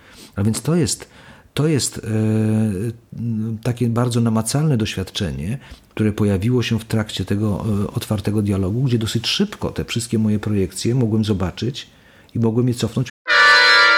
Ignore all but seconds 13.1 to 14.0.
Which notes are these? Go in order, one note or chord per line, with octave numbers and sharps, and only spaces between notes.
E4 A#4 B4 C#5 D5